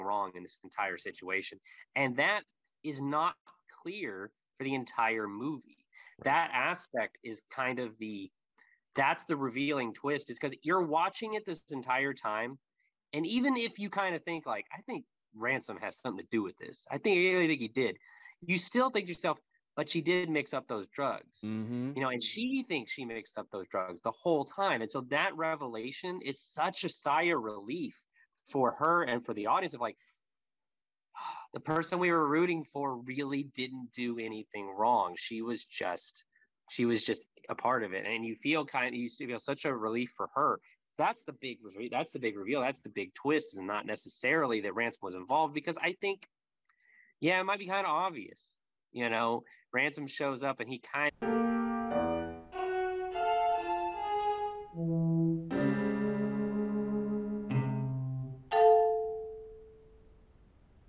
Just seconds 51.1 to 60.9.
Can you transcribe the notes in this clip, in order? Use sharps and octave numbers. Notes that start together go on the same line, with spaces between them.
A#3 G4 A4 G5
E2 D5 F#5
F#4
A4 F5
F4 A5
G#4
E3
C#3 G3 G#3 C4
C3
A4 F5 G5 A5